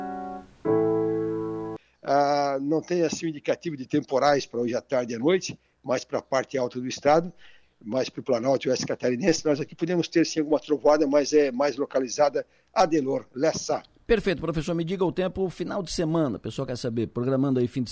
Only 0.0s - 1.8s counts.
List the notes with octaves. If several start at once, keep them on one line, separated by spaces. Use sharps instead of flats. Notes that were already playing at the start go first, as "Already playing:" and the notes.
Already playing: G3 C#4 F#4
A2 E3 A3 E4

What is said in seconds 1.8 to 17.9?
ah, não tem assim indicativo de temporais para hoje à tarde e à noite, mais para a parte alta do estado, mais para o Planalto e Oeste Catarinense. Nós aqui podemos ter sim alguma trovoada, mas é mais localizada Adelor, Lessa. Perfeito, professor. Me diga o tempo final de semana, o pessoal quer saber, programando aí fim de